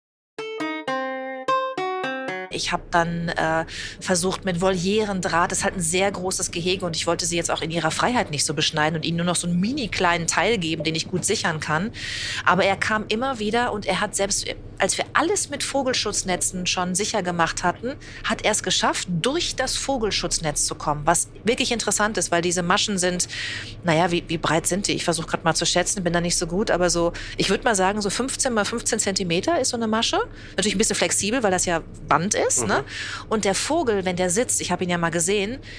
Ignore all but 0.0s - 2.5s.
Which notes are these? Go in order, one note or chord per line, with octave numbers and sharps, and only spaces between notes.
A4
D#4
C4
C5
F#4
C4
F#3